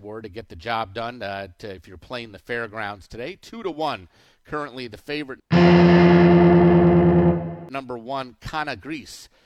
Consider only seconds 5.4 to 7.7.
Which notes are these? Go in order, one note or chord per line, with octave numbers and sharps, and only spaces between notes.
E2 F3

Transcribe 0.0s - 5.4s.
were, to get the job done uh, to, if you're playing the fairgrounds today. Two to one, currently the favorite